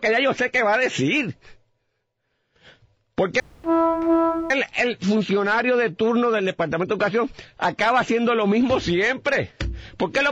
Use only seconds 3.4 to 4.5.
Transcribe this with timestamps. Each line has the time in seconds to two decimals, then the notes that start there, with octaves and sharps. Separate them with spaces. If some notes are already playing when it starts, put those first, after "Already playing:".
3.67 E4
4.04 E4